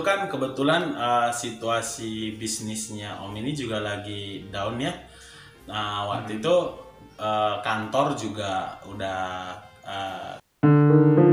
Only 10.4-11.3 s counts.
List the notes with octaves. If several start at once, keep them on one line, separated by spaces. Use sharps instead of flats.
D3
D#3
F3